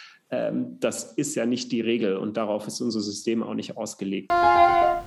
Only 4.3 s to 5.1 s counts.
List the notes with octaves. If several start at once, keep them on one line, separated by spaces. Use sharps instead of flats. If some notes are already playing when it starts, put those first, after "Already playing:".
Already playing: F4
G#5
G5
F#5
D#5 F5